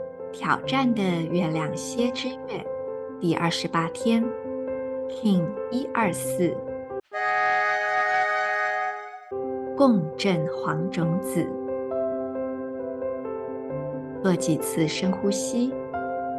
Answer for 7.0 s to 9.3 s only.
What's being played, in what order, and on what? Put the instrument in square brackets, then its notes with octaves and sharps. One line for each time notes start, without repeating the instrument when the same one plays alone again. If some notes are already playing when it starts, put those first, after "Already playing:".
[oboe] G#4 [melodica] D#5 [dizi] F#5